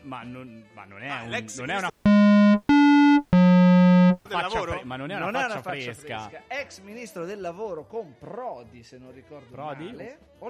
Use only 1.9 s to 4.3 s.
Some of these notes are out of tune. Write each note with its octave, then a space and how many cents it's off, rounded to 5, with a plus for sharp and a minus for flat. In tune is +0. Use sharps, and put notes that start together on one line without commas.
G#3 -15
D4 -30
F#3 -45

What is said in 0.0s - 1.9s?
ma non, ma non è, Ah, un- non è una ministro